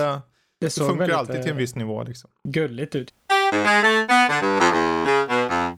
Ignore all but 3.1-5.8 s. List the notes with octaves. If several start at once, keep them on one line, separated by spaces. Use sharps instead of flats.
G4
G#2
G#3
A3
B3
D3
G2
F2
E2
C#3
B2
F2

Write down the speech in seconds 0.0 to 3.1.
Det det funkar väldigt, alltid till en eh, viss nivå. Liksom. gulligt ut.